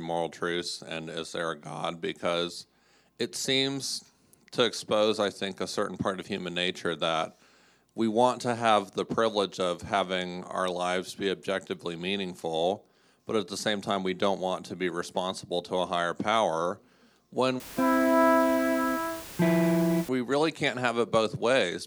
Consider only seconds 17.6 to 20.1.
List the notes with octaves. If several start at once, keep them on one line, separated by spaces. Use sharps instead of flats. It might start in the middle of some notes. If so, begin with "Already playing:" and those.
C4 E4
F3 E4